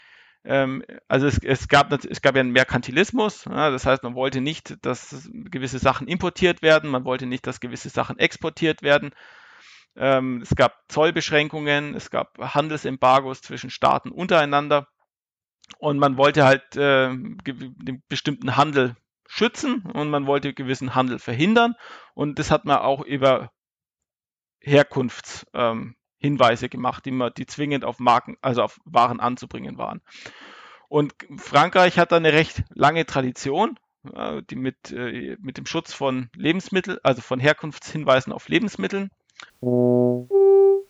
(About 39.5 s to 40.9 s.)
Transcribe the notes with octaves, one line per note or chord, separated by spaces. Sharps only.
B2
G4